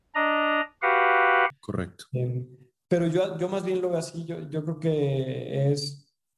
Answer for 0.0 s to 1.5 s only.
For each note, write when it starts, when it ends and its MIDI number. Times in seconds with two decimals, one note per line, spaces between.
0.15 0.61 62
0.15 0.61 75
0.15 0.61 82
0.82 1.45 66
0.82 1.45 67
0.82 1.45 71
0.82 1.45 77
0.82 1.45 78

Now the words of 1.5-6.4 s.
Correcto. Eh, pero yo, yo más bien lo veo así, yo, yo creo que es,